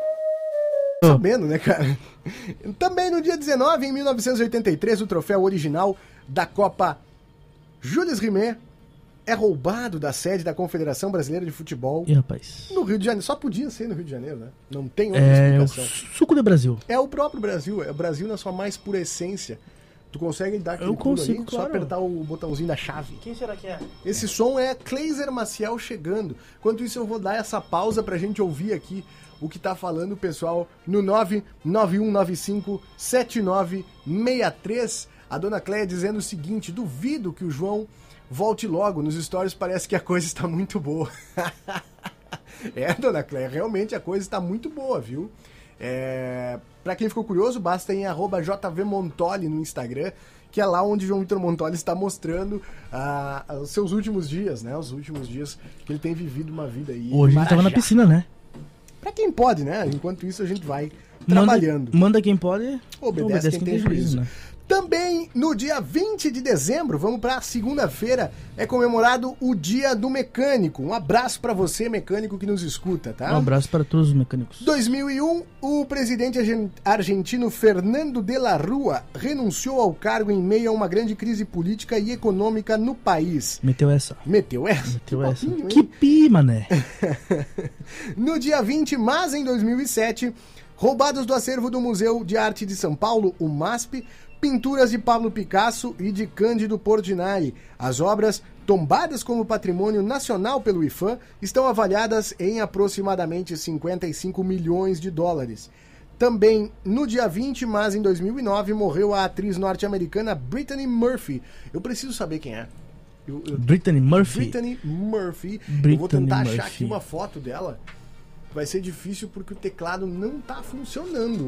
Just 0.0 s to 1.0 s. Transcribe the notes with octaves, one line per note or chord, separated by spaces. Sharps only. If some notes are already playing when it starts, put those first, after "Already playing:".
Already playing: D#5
D5
C#5